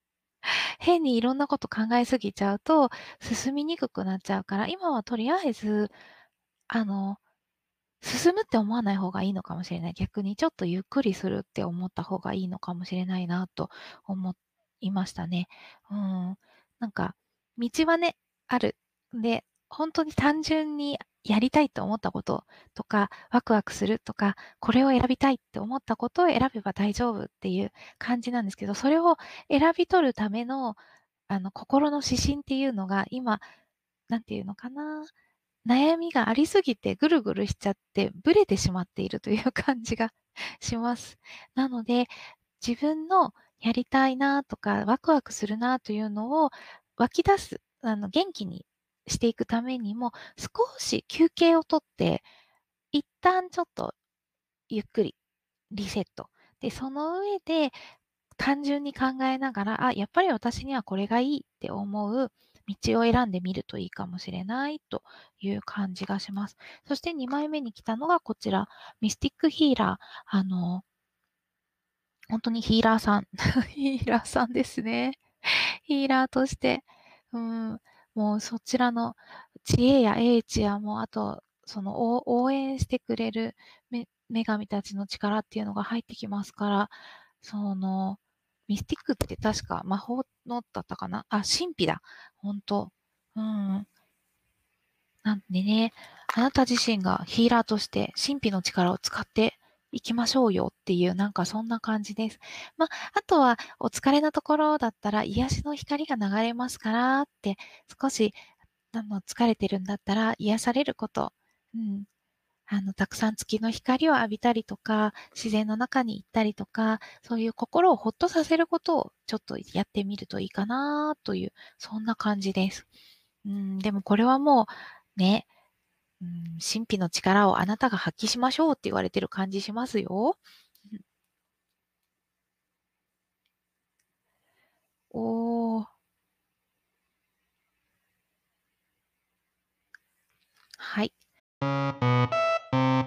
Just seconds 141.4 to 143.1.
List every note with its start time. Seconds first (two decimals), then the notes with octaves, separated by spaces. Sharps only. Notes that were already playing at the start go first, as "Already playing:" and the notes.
141.62 C#3
142.02 B2
142.32 E5
142.73 C3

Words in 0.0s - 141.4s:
変にいろんなこと考えすぎちゃうと進みにくくなっちゃうから、今はとりあえず、あの、進むって思わない方がいいのかもしれない。逆にちょっとゆっくりするって思った方がいいのかもしれないなと思っていましたね。うん。なんか、道はね、ある。で、本当に単純にやりたいと思ったこととか、ワクワクするとか、これを選びたいって思ったことを選べば大丈夫っていう感じなんですけど、それを選び取るための、あの、心の指針っていうのが今、なんていうのかな。悩みがありすぎてぐるぐるしちゃってブレてしまっているという感じがします。なので、自分のやりたいなとか、ワクワクするなというのを湧き出す、あの、元気にしていくためにも、少し休憩をとって、一旦ちょっとゆっくりリセット。で、その上で単純に考えながら、あ、やっぱり私にはこれがいいって思う道を選んでみるといいかもしれないという感じがします。そして2枚目に来たのがこちら、ミスティックヒーラー。あの、本当にヒーラーさん。ヒーラーさんですね。ヒーラーとして、うん、もうそちらの知恵や英知やもうあと、その応援してくれる女神たちの力っていうのが入ってきますから、その、ミスティックって確か魔法のだったかな？あ、神秘だ。本当うん。なんでね、あなた自身がヒーラーとして神秘の力を使って行きましょうよっていう、なんかそんな感じです。まあ、あとは、お疲れなところだったら、癒しの光が流れますからって、少し、あの、疲れてるんだったら、癒されること、うん。あの、たくさん月の光を浴びたりとか、自然の中に行ったりとか、そういう心をほっとさせることをちょっとやってみるといいかなという、そんな感じです。うん、でもこれはもう、ね、うん、神秘の力をあなたが発揮しましょうって言われてる感じしますよ。おー。はい。